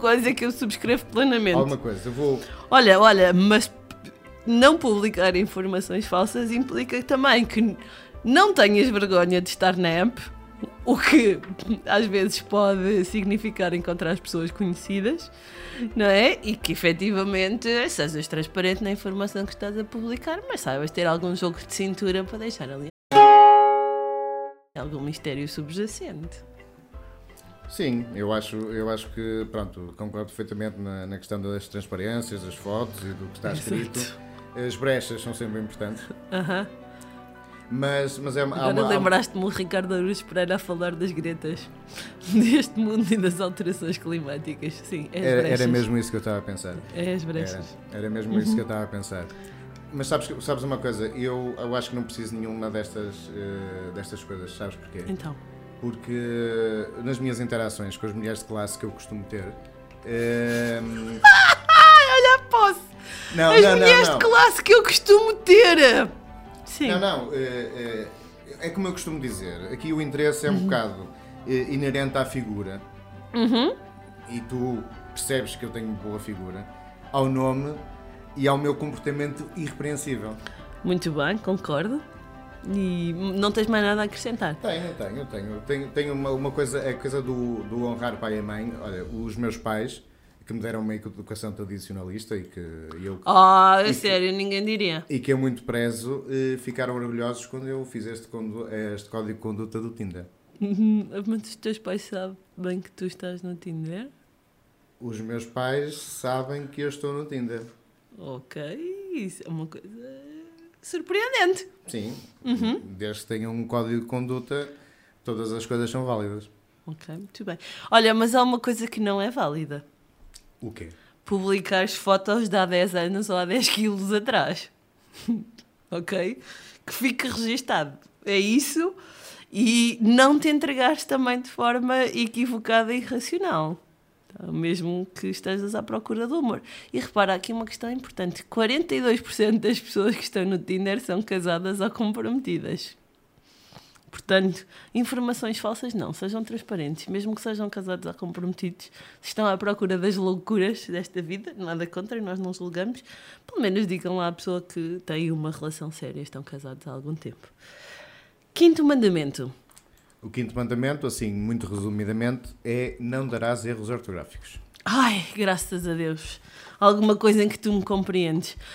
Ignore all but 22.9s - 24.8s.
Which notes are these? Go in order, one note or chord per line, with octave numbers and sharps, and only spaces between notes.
C#4 G#4